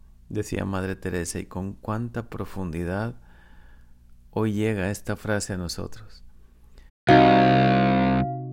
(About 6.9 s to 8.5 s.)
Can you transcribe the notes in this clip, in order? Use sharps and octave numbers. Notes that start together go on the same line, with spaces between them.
C2 C3 D#4 F#4 F5